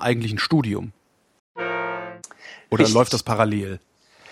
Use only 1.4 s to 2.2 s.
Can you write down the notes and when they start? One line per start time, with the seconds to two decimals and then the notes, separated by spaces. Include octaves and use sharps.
1.57 A2 F3 A#4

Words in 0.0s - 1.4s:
eigentlichen Studium.